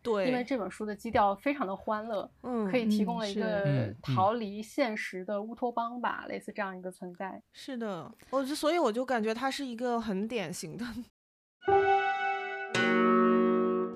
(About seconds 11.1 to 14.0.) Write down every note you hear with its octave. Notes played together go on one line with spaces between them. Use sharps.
G4 E5 F#5 G5
F#3 A#3 D#4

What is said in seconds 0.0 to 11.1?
对，因为这本书的基调非常的欢乐，嗯，可以提供了一个逃离现实的乌托邦吧，类似这样一个存在。是的，我就所以我就感觉他是一个很典型的。